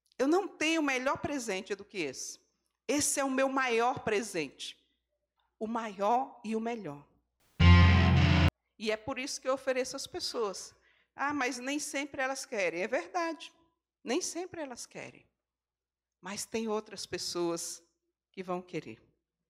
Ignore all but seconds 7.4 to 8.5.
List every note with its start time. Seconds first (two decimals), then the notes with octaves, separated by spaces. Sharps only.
7.61 F2 F3
7.81 C2
8.17 D3 F3